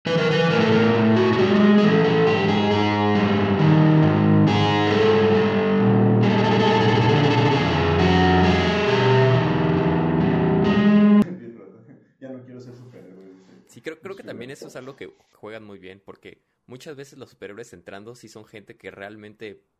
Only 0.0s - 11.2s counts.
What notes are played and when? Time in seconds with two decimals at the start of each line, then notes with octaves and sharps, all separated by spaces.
0.06 E3 B4
0.18 A#4
0.31 B4
0.50 A2 A#4
0.61 A4
0.72 A#4
0.94 A2
1.16 F#4
1.33 F#4
1.38 G#3 G4
1.56 G4
1.60 G#4
1.78 G#4
1.83 E3 A4
2.04 A4
2.26 G#2 G4
2.48 G#4
2.71 G#2 G#4
3.15 G3
3.59 D#3
4.02 G#2
4.47 G#2 G#4
4.87 A#4
4.90 G3 A4
5.35 G3
5.79 A#2
6.23 G3 G#4
6.30 A4
6.38 G#4
6.44 A4
6.51 G#4
6.60 A4
6.66 A#2 G#4
6.73 A4
6.81 G#4
6.88 A4
6.95 G#4
7.01 A4
7.09 G#4
7.12 D3 A4
7.23 G#4
7.30 A4
7.37 G#4
7.45 A4
7.51 F2 G#4
7.99 F2 F#4
8.43 G3 G#4
8.87 B2 G4
9.32 E2
9.77 E2
10.20 G3
10.64 G#3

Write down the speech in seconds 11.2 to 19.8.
ya no quiero ser superhéroe. Sí, creo, creo que también eso es algo que juegan muy bien porque muchas veces los superhéroes entrando sí son gente que realmente